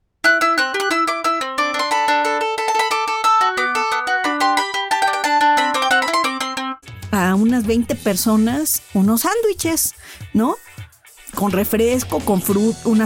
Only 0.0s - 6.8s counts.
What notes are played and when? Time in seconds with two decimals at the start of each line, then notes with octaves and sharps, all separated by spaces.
0.24 E4 F#6
0.41 E4 E6
0.58 C4 F#6
0.74 G4
0.80 F#6
0.91 E4 E6
1.07 E4 D6
1.24 E4 E6
1.41 C4
1.58 D4 D6
1.74 D4
1.79 C6
1.91 A4 B5
2.08 D4
2.25 A4
2.41 A4
2.58 A4 B5
2.68 A5
2.75 A4 B5
2.91 A4 D6
3.08 A4
3.24 A4 E6
3.41 F#4
3.57 B3 D6
3.75 A4
3.92 B3
4.07 F#4
4.24 D4 B5
4.40 G4 C6
4.57 G4 B5
4.74 G4
4.91 G4 A5
5.02 G5
5.07 D4
5.13 G5
5.24 D4 A5
5.41 D4
5.57 C4 B5
5.74 C4 D6
5.82 G5
5.91 C4 F#5
6.02 B5
6.08 E4
6.13 C6
6.24 C4 D6
6.40 C4 C6
6.57 C4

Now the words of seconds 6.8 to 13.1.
a unas 20 personas unos sándwiches, ¿no? con refresco, con una